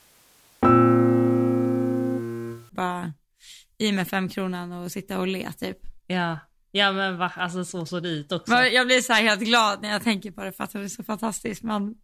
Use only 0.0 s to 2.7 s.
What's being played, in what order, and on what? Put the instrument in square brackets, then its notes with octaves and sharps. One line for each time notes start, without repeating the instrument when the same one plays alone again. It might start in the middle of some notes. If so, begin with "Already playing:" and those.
[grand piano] A#2 E6 [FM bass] C4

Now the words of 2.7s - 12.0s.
bara i med fem kronan och sitta och le typ. Ja. ja, men va? Alltså så såg det ut också. Jag blir så här helt glad när jag tänker på det för att det är så fantastiskt. Men